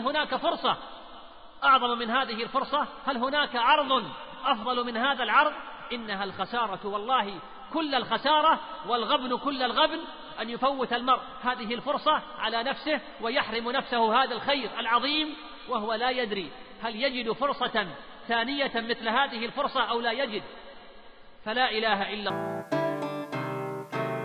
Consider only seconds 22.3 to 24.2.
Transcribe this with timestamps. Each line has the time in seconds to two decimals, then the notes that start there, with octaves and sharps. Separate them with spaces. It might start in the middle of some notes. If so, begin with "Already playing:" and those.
Already playing: A2 E3 G3
22.72 D3 G3 E4
23.02 D4
23.32 C3 D#3 G3
23.92 C3 D#3 F#3 A3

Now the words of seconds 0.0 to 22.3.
هناك فرصة؟ أعظم من هذه الفرصة؟ هل هناك عرض أفضل من هذا العرض؟ إنها الخسارة. والله كل الخسارة والغبن كل الغبن أن يفوت المرء. هذه الفرصة على نفسه ويحرم نفسه هذا الخير العظيم وهو لا يدري. هل يجد فرصة ثانية مثل هذه الفرصة أو لا يجد؟ فلا إله إلا